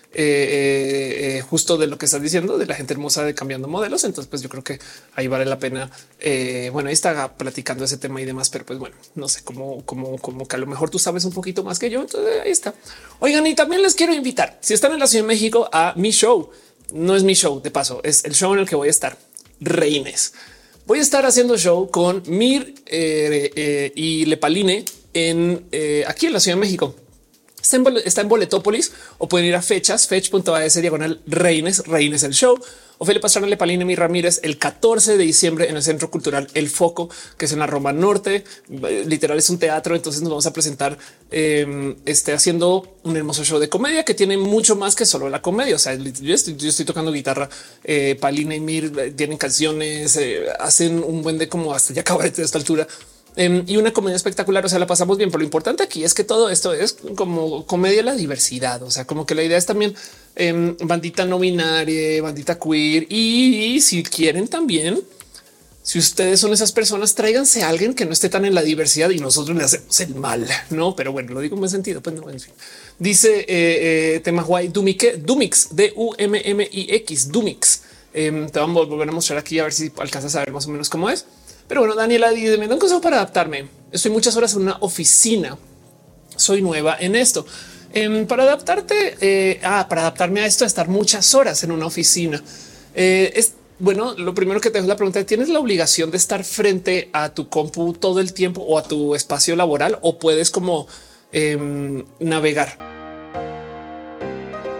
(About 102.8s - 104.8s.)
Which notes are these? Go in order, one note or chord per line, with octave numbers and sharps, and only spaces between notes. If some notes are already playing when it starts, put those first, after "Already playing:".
Already playing: D#2 D#3 A#3 D#5 G5
D#2 D#3 A#3 C5 F5
C2 C3 G3 A#3 G4 C5
D#5
G4 C5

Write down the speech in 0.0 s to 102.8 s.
eh, justo de lo que estás diciendo de la gente hermosa de cambiando modelos. Entonces, pues yo creo que ahí vale la pena. bueno, ahí está platicando ese tema y demás, pero pues bueno, no sé cómo, cómo, como que a lo mejor tú sabes un poquito más que yo. Entonces ahí está. Oigan, y también les quiero invitar si están en la Ciudad de México a mi show. No es mi show de paso, es el show en el que voy a estar. Reines voy a estar haciendo show con Mir eh, eh, y Lepaline en eh, aquí en la Ciudad de México. Está en, Boletópolis o pueden ir a fechas, fech.as diagonal Reines, Reines el show Ofelia Pastrana Lepalina Mi Ramírez el 14 de diciembre en el Centro Cultural El Foco, que es en la Roma Norte. Literal es un teatro. Entonces nos vamos a presentar eh, este, haciendo un hermoso show de comedia que tiene mucho más que solo la comedia. O sea, yo estoy, tocando guitarra. Eh, Palina y Mir eh, tienen canciones, eh, hacen un buen de como hasta ya acaba de esta altura. Em, y una comedia espectacular. O sea, la pasamos bien, pero lo importante aquí es que todo esto es como comedia la diversidad. O sea, como que la idea es también Em, bandita no binaria, bandita queer. Y, si quieren también, si ustedes son esas personas, tráiganse a alguien que no esté tan en la diversidad y nosotros le hacemos el mal. No, pero bueno, lo digo en buen sentido. Pues no, en fin. Dice eh, eh, tema guay Dumike, Dumix, D U M M I X, Dumix. Em, te vamos a volver a mostrar aquí a ver si alcanzas a ver más o menos cómo es. Pero bueno, Daniela, me da un para adaptarme. Estoy muchas horas en una oficina. Soy nueva en esto. Em, para adaptarte, eh, ah, para adaptarme a esto, estar muchas horas en una oficina. Eh, es bueno, lo primero que te dejo la pregunta, ¿tienes la obligación de estar frente a tu compu todo el tiempo o a tu espacio laboral o puedes como em, navegar?